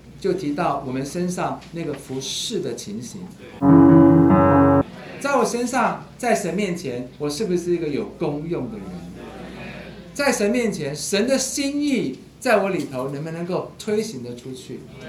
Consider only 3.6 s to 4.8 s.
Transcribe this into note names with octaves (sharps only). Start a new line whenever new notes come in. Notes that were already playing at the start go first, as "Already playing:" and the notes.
Already playing: F#2 C#3
E3
E3
E3
F#2
C#3